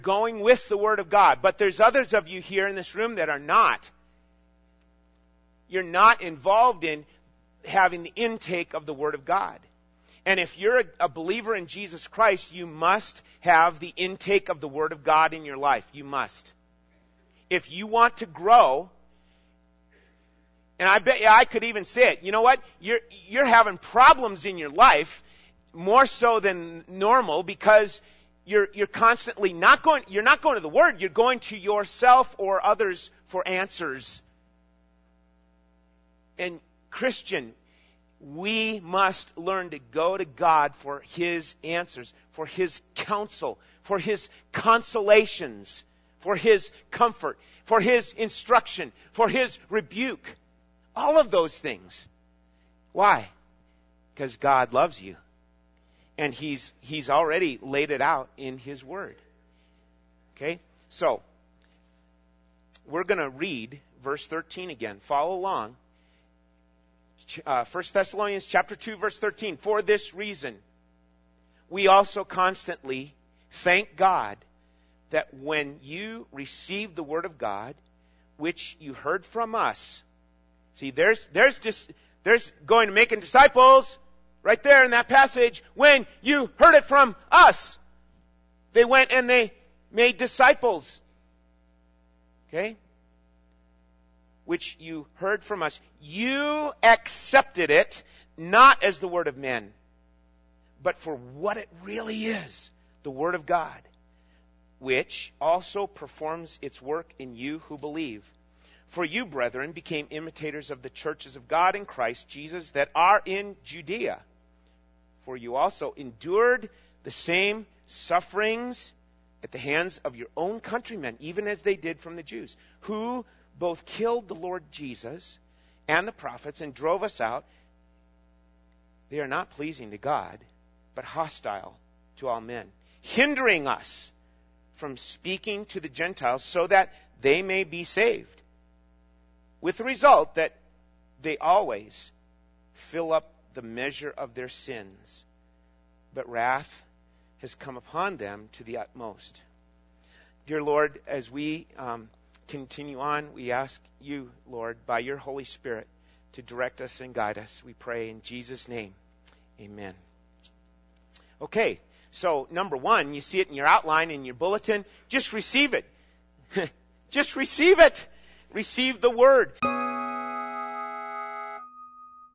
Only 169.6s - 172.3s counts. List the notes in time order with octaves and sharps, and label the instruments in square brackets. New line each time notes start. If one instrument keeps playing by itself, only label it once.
[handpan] B3 C#5 [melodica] G#4 E5 F#5 [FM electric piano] D#6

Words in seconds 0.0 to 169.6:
going with the Word of God. But there's others of you here in this room that are not. You're not involved in having the intake of the Word of God. And if you're a, believer in Jesus Christ, you must have the intake of the Word of God in your life. You must. If you want to grow, and I bet you I could even say it, you know what? You're, you're having problems in your life more so than normal because you're, you're constantly not going, you're not going to the Word, you're going to yourself or others for answers. And Christian, we must learn to go to God for His answers, for His counsel, for His consolations, for His comfort, for His instruction, for His rebuke. All of those things. Why? Because God loves you and he's he's already laid it out in his word. Okay? So, we're going to read verse 13 again. Follow along. Uh, 1 Thessalonians chapter 2 verse 13. For this reason, we also constantly thank God that when you received the word of God, which you heard from us, see, there's, there's just, there's going to making disciples, Right there in that passage, when you heard it from us, they went and they made disciples. Okay? Which you heard from us. You accepted it not as the word of men, but for what it really is, the word of God, which also performs its work in you who believe. For you, brethren, became imitators of the churches of God in Christ Jesus that are in Judea for you also endured the same sufferings at the hands of your own countrymen, even as they did from the Jews, who both killed the Lord Jesus and the prophets and drove us out, they are not pleasing to God, but hostile to all men, hindering us from speaking to the Gentiles so that they may be saved. With the result that they always fill up the measure of their sins, but wrath has come upon them to the utmost. Dear Lord, as we um, continue on, we ask you, Lord, by your Holy Spirit, to direct us and guide us. We pray in Jesus' name. Amen. Okay, so number one, you see it in your outline, in your bulletin. Just receive it. Just receive it. Receive the word.